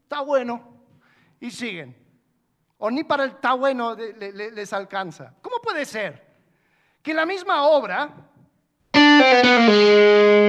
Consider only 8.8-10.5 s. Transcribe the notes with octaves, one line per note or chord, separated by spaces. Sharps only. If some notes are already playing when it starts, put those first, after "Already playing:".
D4
C4
B3
B3
A#3
G#3